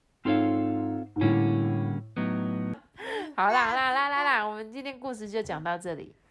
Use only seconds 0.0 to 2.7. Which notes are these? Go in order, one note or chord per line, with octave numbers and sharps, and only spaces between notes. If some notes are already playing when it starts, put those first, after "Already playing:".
G#2 C4 F4 A4 C#5 F5
G#2
A2 D3 G3 A#3 C#4 F#4
A2 F#3 B3 D#4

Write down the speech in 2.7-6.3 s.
好 啦，啦啦啦啦，我们今天故事就讲到这里。